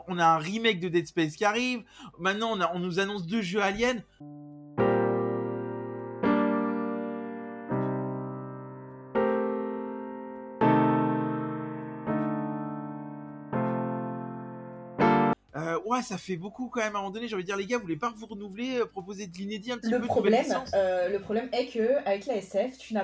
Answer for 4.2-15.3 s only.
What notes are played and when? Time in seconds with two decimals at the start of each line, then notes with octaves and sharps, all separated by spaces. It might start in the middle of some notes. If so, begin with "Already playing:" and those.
Already playing: D3
4.78 A#2 G3 C4 G4 A#4
6.23 G3 A#3 D4
7.69 C3 G3 C4 D#4
9.15 A3 C4 G4 A#4
10.61 C3 D#3 A3 D#4 A4
12.07 D3 A3 D#4 A4
13.53 C3 F3 A3 C4 F4
14.99 D3 G3 A#3 F4 A4